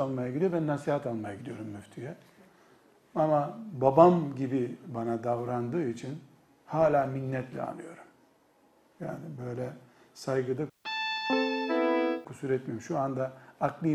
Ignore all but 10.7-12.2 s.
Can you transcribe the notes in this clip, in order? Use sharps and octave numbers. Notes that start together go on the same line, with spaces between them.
A5
C4 A4
B3 E4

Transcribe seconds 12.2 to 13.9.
kusur etmiyorum. Şu anda akli